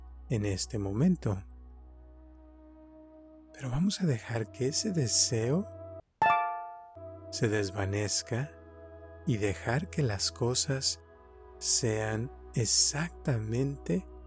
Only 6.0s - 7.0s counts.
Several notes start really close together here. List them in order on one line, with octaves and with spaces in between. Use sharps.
A5 F5 D6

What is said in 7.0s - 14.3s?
se desvanezca y dejar que las cosas sean exactamente